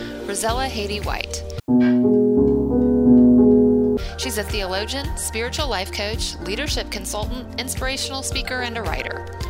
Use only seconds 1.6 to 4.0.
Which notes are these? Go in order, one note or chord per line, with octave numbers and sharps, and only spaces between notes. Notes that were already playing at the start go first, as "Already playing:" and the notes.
B2
G#3
C#2
B3
B2
G#3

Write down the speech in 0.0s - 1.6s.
Rozella Haydée White.